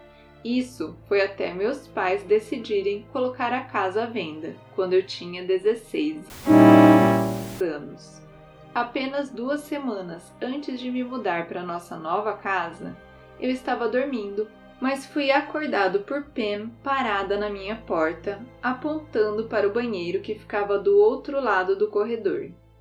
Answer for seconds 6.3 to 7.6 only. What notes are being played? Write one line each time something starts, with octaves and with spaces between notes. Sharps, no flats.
A#2 G3 C#4 D#4 E4